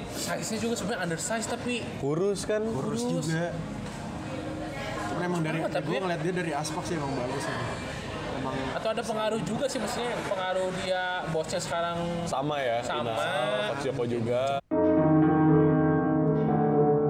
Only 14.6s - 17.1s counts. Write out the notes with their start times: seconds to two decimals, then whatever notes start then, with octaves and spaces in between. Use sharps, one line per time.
14.71 F2 D#4
14.97 D#3
15.22 D#3
15.48 F2
15.73 F2
15.98 D#3
16.23 D2
16.48 D3
16.73 D3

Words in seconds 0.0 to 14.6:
Size-nya juga sebenarnya undersize tapi Kurus kan. Kurus Kurus. juga. Cuman emang dari tapi- gue ngeliat dia dari aspek sih emang bagus ya. Emang atau ada pengaruh juga sih maksudnya pengaruh dia bosnya sekarang Sama ya. Sama. Inal, Coach Joko juga.